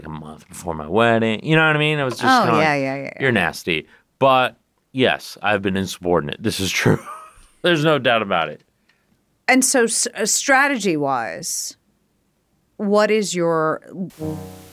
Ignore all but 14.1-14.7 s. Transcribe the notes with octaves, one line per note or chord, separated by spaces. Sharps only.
F#2 D#3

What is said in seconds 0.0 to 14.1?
a month before my wedding. You know what I mean? It was just Oh, yeah, like, yeah, yeah, yeah. You're nasty. But yes, I've been insubordinate. This is true. There's no doubt about it. And so, uh, strategy wise, what is your